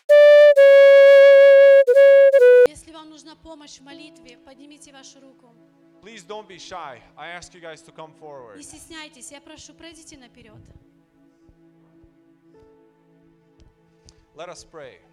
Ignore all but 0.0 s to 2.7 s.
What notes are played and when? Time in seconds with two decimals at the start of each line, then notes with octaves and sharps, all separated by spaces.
0.09 D5
0.56 C#5
1.87 B4
1.95 C#5
2.33 C#5
2.40 B4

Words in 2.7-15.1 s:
Если вам нужна помощь в молитве, поднимите вашу руку. Please don't be shy. I ask you guys to come Не forward. стесняйтесь, я прошу, пройдите наперед. Let us pray.